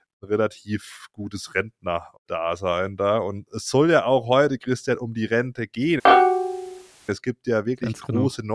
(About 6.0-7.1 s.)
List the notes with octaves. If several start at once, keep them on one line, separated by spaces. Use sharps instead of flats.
F#4 G4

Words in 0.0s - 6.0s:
relativ gutes Rentner-Dasein da. Und es soll ja auch heute, Christian, um die Rente gehen.